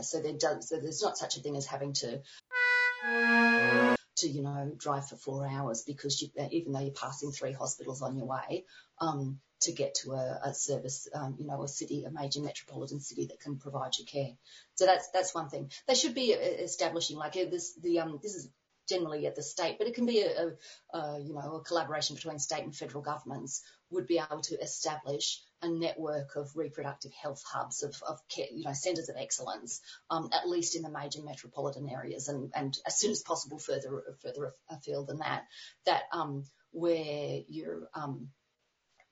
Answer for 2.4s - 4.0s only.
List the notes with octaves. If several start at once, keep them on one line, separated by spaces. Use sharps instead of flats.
B4
A#3 G#5
B2 B3 C#5